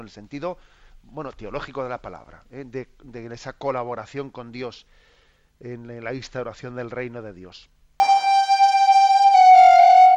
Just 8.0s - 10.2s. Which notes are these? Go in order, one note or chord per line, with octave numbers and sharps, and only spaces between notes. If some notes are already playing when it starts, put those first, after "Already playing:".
Already playing: G5
G5
F#5
F5
G5
F#5